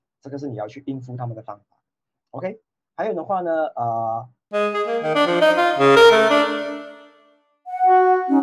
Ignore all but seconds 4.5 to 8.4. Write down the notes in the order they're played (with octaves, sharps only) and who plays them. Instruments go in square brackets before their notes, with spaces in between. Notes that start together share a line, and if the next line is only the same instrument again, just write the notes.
[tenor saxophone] G#3
G#4
A#3
D#3
D4
F3
D#4
F4
C#3
A#4
A3
D4
[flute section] F#5
[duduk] F#4
[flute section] C#4 D#4